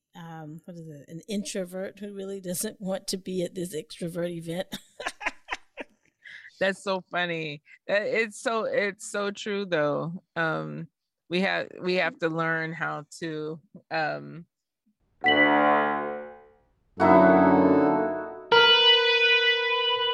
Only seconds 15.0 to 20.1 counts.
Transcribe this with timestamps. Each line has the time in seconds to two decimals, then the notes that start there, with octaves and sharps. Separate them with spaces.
15.24 D2 F#5 B6 F#7
17.00 F#2 D3 A#3 D#4 E4 F#4 A4
18.52 A#4 B4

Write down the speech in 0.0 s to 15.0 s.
Um, what is it? An introvert who really doesn't want to be at this extrovert event. That's so funny. It's so it's so true though. Um we have we have to learn how to um